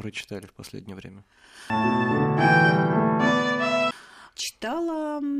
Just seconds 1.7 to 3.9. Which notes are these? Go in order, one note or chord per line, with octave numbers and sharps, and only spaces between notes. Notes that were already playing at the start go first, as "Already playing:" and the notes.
Already playing: A2 A5
B2
D3
E3 G5
G3
A3
B3 D5
E5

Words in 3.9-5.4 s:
Читала,